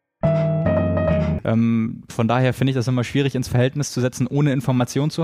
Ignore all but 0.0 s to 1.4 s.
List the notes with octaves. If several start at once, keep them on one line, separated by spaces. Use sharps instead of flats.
G2 D#3 G3 E5
F#2 E3 A3 C4 D#5
D#5
D#5
E2 D#3 F#3 A3 D#5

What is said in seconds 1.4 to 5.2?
Ähm, von daher finde ich das immer schwierig ins Verhältnis zu setzen, ohne Information zu